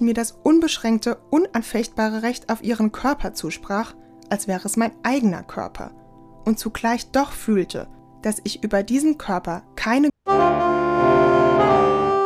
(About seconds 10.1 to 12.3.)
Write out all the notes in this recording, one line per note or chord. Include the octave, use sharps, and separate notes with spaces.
D2 G4
F4
D2 F4
C3
D2
G#4
G#2 G4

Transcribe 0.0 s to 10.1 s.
mir das unbeschränkte, unanfechtbare Recht auf ihren Körper zusprach, als wäre es mein eigener Körper, und zugleich doch fühlte, dass ich über diesen Körper keine